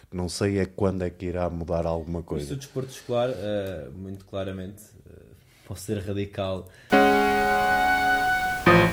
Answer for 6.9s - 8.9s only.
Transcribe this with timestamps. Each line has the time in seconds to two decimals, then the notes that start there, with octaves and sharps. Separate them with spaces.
6.92 G#3 C#4 F#5
8.66 A1 F3 D#6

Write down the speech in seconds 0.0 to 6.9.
Não sei é quando é que irá mudar alguma coisa. desporto escolar, eh, muito claramente, eh, posso ser radical